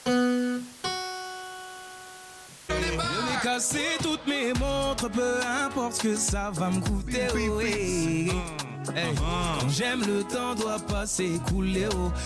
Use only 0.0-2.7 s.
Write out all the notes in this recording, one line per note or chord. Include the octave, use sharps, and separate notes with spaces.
B3
F#4